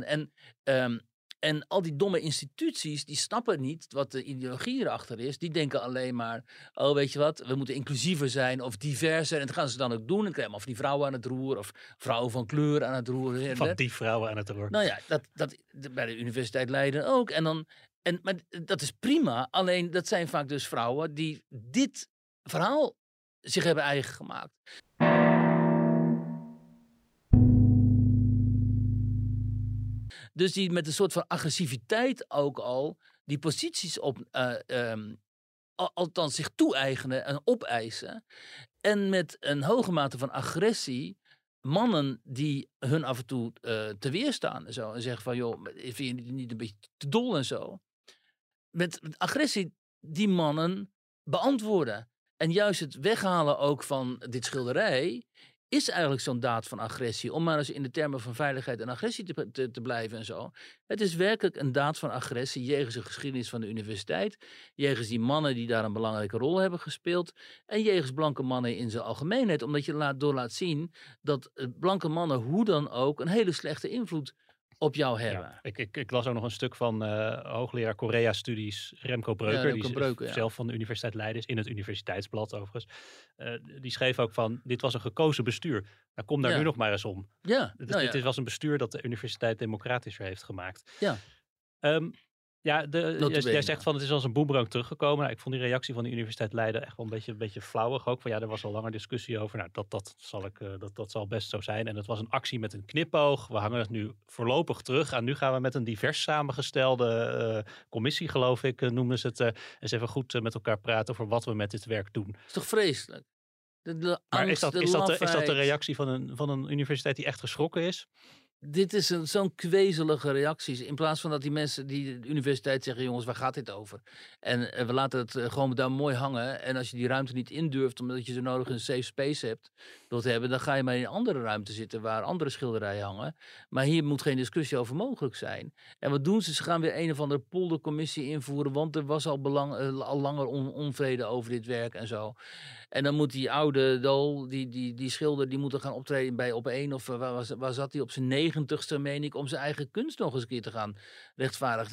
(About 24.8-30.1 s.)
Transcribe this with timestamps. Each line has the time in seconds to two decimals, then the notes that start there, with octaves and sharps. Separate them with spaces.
25.00 E3 A#3 F#4 D5
27.33 G#1 G#2 C3 B3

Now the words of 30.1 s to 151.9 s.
Dus die met een soort van agressiviteit ook al die posities op, uh, um, althans zich toe-eigenen en opeisen. En met een hoge mate van agressie mannen die hun af en toe uh, te weerstaan en zo. En zeggen van, joh, vind je niet, een beetje te dol en zo. Met agressie die mannen beantwoorden. En juist het weghalen ook van dit schilderij is eigenlijk zo'n daad van agressie. Om maar eens in de termen van veiligheid en agressie te, te, blijven en zo. Het is werkelijk een daad van agressie jegens de geschiedenis van de universiteit. Jegens die mannen die daar een belangrijke rol hebben gespeeld. En jegens blanke mannen in zijn algemeenheid. Omdat je laat, door laat zien dat eh, blanke mannen hoe dan ook een hele slechte invloed op jou hebben. Ja, ik, ik, ik, las ook nog een stuk van uh, hoogleraar Korea-studies Remco Breuker. Ja, die Breuker, ja. zelf van de Universiteit Leiden is, in het Universiteitsblad overigens. Uh, die schreef ook van, dit was een gekozen bestuur. Nou, kom daar nu nog maar eens om. Ja, dit, nou dit was een bestuur dat de universiteit democratischer heeft gemaakt. Ja. Um, ja, de, jij, zegt van het is als een boemerang teruggekomen. Nou, ik vond die reactie van de Universiteit Leiden echt wel een beetje, een beetje flauwig ook. Van ja, er was al langer discussie over. Nou, dat, dat, zal ik, uh, dat, dat zal best zo zijn. En het was een actie met een knipoog. We hangen het nu voorlopig terug. En nu gaan we met een divers samengestelde uh, commissie, geloof ik, uh, noemen ze het. eens even goed met elkaar praten over wat we met dit werk doen. Dat is toch vreselijk? De, de angst, maar is dat, is, dat de, is dat de reactie van een, van een universiteit die echt geschrokken is? Dit is zo'n kwezelige reacties. In plaats van dat die mensen die de universiteit zeggen: jongens, waar gaat dit over? En, en we laten het eh, gewoon daar mooi hangen. En als je die ruimte niet indurft, omdat je zo nodig een safe space hebt, wilt hebben, dan ga je maar in een andere ruimte zitten waar andere schilderijen hangen. Maar hier moet geen discussie over mogelijk zijn. En wat doen ze? Ze gaan weer een of andere poldercommissie invoeren, want er was al, belang, eh, al langer on, onvrede over dit werk en zo. En dan moet die oude dol, die, die, die schilder, die moet gaan optreden bij op één of waar, waar, waar zat hij op zijn negen negentigste, meen ik, om zijn eigen kunst nog eens een keer te gaan rechtvaardigen.